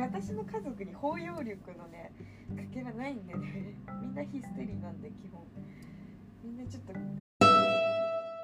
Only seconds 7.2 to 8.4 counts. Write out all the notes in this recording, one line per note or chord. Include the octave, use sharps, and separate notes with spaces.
E5